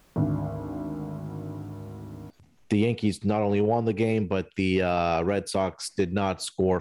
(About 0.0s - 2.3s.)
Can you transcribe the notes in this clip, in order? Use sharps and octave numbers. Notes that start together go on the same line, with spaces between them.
G#1 D2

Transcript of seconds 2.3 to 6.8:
the Yankees not only won the game, but the uh, Red Sox did not score